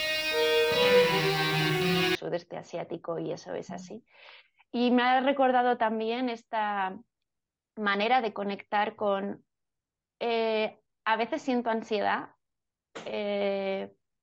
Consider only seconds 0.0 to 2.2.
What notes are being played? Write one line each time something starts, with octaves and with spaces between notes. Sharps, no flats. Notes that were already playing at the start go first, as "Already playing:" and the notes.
Already playing: D#4
A#4
C#4 B4
G3
F#3
E3
D#3 G4
D#3 F#4
F3
E3